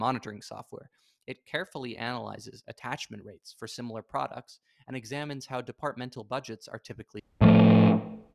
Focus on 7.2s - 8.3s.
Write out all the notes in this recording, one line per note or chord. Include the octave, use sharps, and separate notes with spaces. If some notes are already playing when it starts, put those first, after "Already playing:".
A2 F3 A3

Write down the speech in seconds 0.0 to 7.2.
monitoring software. It carefully analyzes attachment rates for similar products and examines how departmental budgets are typically